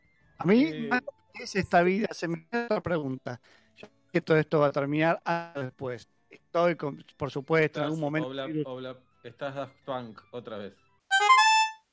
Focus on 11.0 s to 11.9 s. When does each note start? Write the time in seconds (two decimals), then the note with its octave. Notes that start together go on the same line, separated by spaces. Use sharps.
11.12 G5
11.20 G#4
11.29 C6
11.38 A5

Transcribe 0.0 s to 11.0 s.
A mí, Eh, más que es esta vida, se me da otra pregunta. Yo sé que todo esto va a terminar después. Estoy, con- por supuesto, en algún momento. Obla, Obla, estás Daft Punk otra vez.